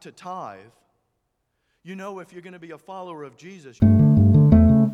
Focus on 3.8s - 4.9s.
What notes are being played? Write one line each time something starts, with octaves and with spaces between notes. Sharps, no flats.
G2 A3
D3
G2
D3
E2 A3
C#3